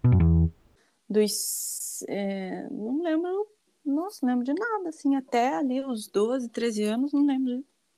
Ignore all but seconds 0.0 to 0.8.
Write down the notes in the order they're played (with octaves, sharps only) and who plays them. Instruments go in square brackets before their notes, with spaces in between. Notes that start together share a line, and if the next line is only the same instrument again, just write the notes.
[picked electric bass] B2
F#2
E2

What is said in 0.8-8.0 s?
Dos. É, não lembro. Nossa, não lembro de nada, assim, até ali os 12, 13 anos, não lembro de